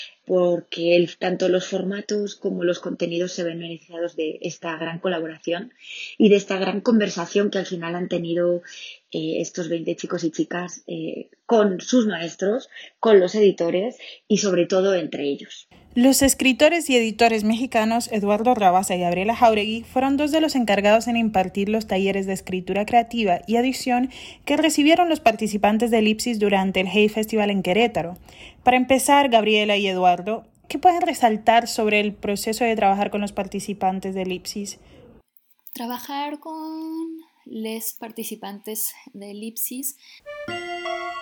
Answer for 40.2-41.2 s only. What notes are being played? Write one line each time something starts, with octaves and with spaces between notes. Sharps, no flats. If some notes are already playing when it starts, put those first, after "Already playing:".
D5
F4 F5 F6 B6 F7
E5 C#6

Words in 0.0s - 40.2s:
porque tanto los formatos como los contenidos se ven beneficiados de esta gran colaboración y de esta gran conversación que al final han tenido estos 20 chicos y chicas con sus maestros, con los editores y sobre todo entre ellos. Los escritores y editores mexicanos Eduardo Rabasa y Gabriela Jauregui fueron dos de los encargados en impartir los talleres de escritura creativa y adición que recibieron los participantes de Elipsis durante el Hey Festival en Querétaro. Para empezar, Gabriela y Eduardo, ¿qué pueden resaltar sobre el proceso de trabajar con los participantes de Elipsis? Trabajar con los participantes de Elipsis